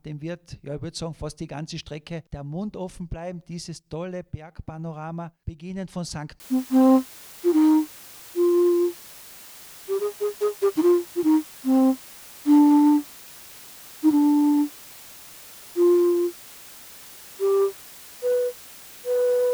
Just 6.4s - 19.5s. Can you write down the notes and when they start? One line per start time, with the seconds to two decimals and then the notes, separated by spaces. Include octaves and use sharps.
6.50 C4
6.71 C4
7.44 F4
7.53 D#4
8.36 F4
9.89 G4
10.00 G#4
10.21 G#4
10.41 G#4
10.62 G4
10.77 D#4
10.83 F4
11.16 F4
11.24 D#4
11.65 C4
12.47 D4
14.03 D#4
14.12 D4
15.76 F4
17.40 G4
18.23 B4
19.06 B4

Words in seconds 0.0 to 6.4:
dem wird, ja ich würde sagen, fast die ganze Strecke der Mund offen bleiben. Dieses tolle Bergpanorama, beginnend von St.